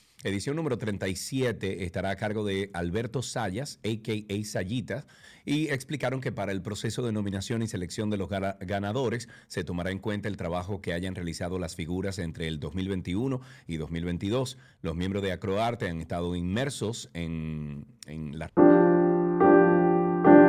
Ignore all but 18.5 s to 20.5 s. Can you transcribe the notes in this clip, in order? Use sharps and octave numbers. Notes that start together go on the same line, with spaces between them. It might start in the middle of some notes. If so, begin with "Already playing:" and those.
F3 D4 G4
F3 D4 G4
F3 D4 G4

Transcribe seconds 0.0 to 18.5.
edición número 37 estará a cargo de Alberto Sayas, a.k.a. Sayita, y explicaron que para el proceso de nominación y selección de los gana- ganadores se tomará en cuenta el trabajo que hayan realizado las figuras entre el 2021 y 2022. Los miembros de Acroarte han estado inmersos en, en las